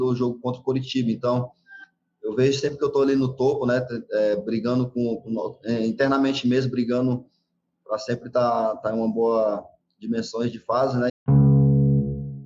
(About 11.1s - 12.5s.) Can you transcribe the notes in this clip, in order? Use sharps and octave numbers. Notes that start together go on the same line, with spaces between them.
C#2